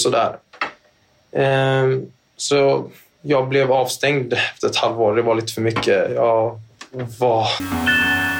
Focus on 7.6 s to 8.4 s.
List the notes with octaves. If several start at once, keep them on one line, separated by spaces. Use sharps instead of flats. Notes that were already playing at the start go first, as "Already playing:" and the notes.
Already playing: F#2
E2
F#6 A6 E7 G7
F#2